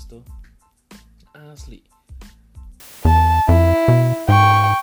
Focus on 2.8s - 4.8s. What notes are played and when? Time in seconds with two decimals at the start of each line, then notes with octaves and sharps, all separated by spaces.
3.05 E2 A5
3.49 F2 E4
3.88 B2
4.29 G#2 G5 C#6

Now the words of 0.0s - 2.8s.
tuh. Asli.